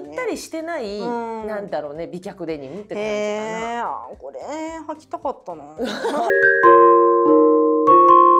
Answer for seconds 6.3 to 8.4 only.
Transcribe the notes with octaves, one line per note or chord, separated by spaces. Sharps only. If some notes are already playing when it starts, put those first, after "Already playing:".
Already playing: G4 A#4 C#5 G#6 A#6
G6
F4 A#4 C#5 C6
D#4 A#4 C#5
F4 C5 C#6
C6